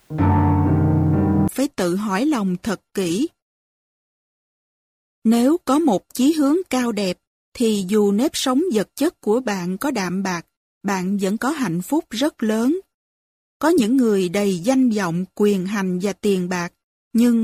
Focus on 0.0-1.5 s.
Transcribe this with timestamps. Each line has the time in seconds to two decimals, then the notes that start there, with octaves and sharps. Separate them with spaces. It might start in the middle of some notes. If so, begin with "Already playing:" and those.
0.10 D#3
0.18 F#2 D3 F#3 A3 D4
0.66 C3 D#3
1.13 D#3 G3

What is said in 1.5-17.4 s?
phải tự hỏi lòng thật kỹ. Nếu có một chí hướng cao đẹp, thì dù nếp sống vật chất của bạn có đạm bạc, bạn vẫn có hạnh phúc rất lớn. Có những người đầy danh vọng, quyền hành và tiền bạc, nhưng